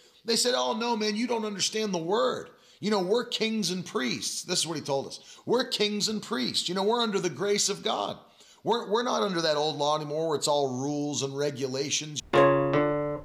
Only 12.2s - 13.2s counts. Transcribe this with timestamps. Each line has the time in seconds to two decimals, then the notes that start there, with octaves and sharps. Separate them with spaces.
12.33 C#3 F4 A#4 C#5
12.73 D3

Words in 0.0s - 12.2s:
They said, Oh, no, man, you don't understand the word. You know, we're kings and priests. This is what he told us. We're kings and priests. You know, we're under the grace of God. We're, we're not under that old law anymore where it's all rules and regulations.